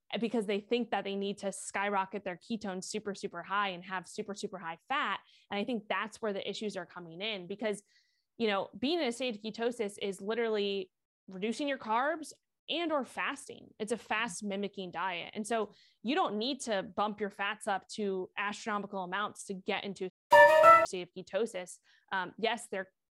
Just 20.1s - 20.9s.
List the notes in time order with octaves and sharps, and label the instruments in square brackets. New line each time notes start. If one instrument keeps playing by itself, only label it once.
[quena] D5 [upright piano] A#5
[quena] D#5
[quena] E5 [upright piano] E6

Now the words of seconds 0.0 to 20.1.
because they think that they need to skyrocket their ketones super super high and have super super high fat. And i think that's where the issues are coming in because you know being in a state of ketosis is literally reducing your carbs and or fasting. It's a fast mimicking diet. And so you don't need to bump your fats up to astronomical amounts to get into a